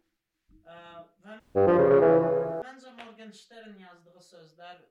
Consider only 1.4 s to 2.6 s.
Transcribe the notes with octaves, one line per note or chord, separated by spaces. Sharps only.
G2
F3
C#3
C#3
E3